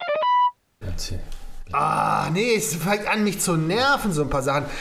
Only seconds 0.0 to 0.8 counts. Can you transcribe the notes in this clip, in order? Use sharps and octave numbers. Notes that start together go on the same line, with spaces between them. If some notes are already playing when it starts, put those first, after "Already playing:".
F5
D5
D#5
B5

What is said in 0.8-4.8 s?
Erzähl. Ah, nee, es fängt an, mich zu nerven, so ein paar Sachen.